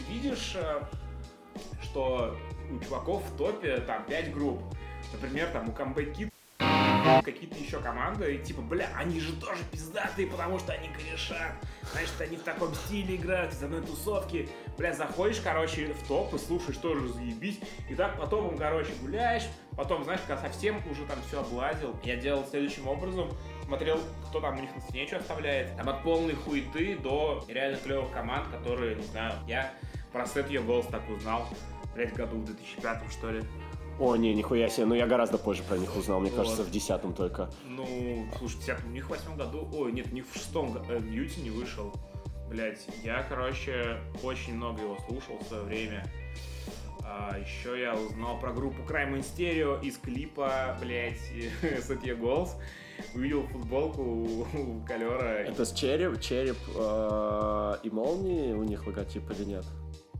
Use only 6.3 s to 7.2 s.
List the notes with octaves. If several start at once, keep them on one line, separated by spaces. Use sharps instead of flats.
G2 C4 D#4
C3 D#3 C4